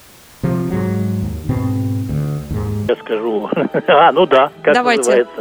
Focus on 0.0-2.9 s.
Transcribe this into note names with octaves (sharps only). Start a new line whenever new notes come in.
C3 F3
G#2 F#3
D#2
G#2 B2 C4
D2
D#2 G#2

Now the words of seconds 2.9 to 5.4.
я скажу. а, ну да, как Давайте, называется.